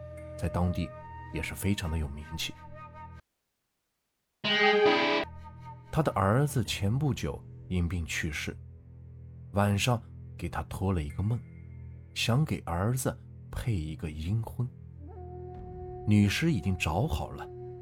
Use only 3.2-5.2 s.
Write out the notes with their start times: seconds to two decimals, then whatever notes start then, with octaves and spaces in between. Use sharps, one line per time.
4.45 G#3 G#4 G5
4.86 D4 E4